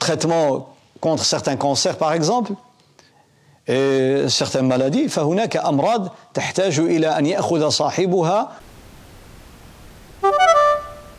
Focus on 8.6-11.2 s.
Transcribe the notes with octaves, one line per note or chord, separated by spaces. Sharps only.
G4
D5
F#5
E5
D5